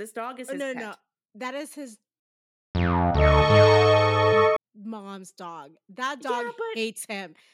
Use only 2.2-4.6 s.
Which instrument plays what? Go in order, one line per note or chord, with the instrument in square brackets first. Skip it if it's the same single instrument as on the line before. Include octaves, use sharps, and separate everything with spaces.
[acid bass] F2
[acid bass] D2 [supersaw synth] A4 D#5 C#6
[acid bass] G#2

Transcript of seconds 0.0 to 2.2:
This dog is Oh, no, pet. no. That is his